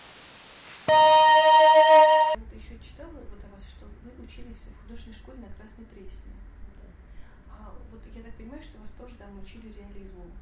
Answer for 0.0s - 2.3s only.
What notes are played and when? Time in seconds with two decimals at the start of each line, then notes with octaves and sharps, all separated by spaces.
0.89 D#5 A#5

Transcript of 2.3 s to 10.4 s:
вот еще читала вот о вас, что вы учились в художественной школе на Красной Пресне. А вот я так понимаю, что вас тоже там учили реализму.